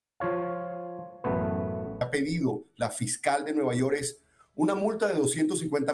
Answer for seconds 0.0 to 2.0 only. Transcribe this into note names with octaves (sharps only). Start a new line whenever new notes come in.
F3 F4 C#5 F5
A1 F#2 A3 B3 B4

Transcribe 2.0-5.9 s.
ha pedido la fiscal de Nueva York es una multa de 250